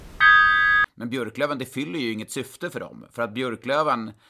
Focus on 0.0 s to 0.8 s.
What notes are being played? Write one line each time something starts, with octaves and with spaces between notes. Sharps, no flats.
D#6 G6 G#6 B6 C#7 G7